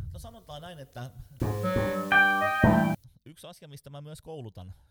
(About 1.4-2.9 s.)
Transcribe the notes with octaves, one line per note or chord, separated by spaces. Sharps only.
G#2
F#3
G2
G5 D6
D#5
G2 A#2 E3 A3